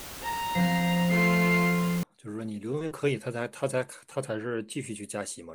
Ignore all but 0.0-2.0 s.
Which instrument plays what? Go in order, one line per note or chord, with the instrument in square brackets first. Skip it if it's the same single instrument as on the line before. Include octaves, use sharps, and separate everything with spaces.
[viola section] A#5
[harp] F3 B3 C4 [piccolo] C7
[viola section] A3 F4 [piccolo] C7